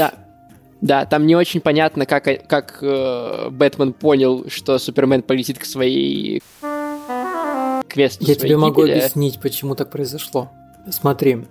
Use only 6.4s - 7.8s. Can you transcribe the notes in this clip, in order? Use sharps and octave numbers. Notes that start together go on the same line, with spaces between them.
D4
B3
F#4
E4
D4
C4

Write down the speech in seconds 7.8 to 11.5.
квесту Я своей тебе могу гибели. объяснить, почему так произошло. Смотри,